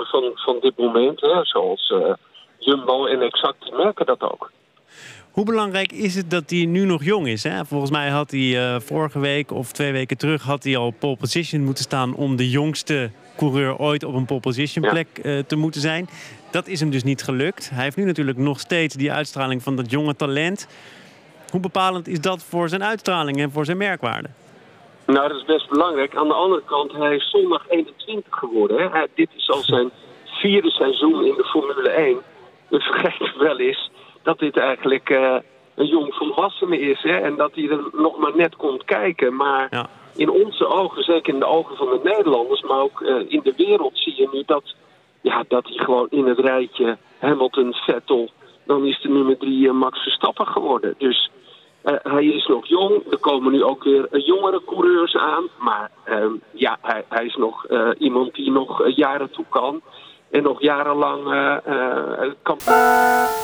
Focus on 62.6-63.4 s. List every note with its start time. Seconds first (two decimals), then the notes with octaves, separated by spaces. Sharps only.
62.67 B3 A4 F5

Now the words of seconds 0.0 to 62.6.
van, van dit moment, hè, zoals uh, Jumbo en Exact, merken dat ook. Hoe belangrijk is het dat hij nu nog jong is? Hè? Volgens mij had hij uh, vorige week of twee weken terug had hij al pole position moeten staan om de jongste coureur ooit op een pole position plek ja. uh, te moeten zijn. Dat is hem dus niet gelukt. Hij heeft nu natuurlijk nog steeds die uitstraling van dat jonge talent. Hoe bepalend is dat voor zijn uitstraling en voor zijn merkwaarde? Nou, dat is best belangrijk. Aan de andere kant, hij is zondag 21 geworden. Hè? Hij, dit is al zijn vierde seizoen in de Formule 1. We vergeten wel eens dat dit eigenlijk uh, een jong volwassene is. Hè? En dat hij er nog maar net komt kijken. Maar ja. in onze ogen, zeker in de ogen van de Nederlanders, maar ook uh, in de wereld zie je nu dat, ja, dat hij gewoon in het rijtje Hamilton, Vettel, dan is de nummer drie uh, Max Verstappen geworden. Dus hij is nog jong. Er komen nu ook weer jongere coureurs aan. Maar uh, ja, hij, hij, is nog iemand die nog jaren toe kan. En nog jarenlang kan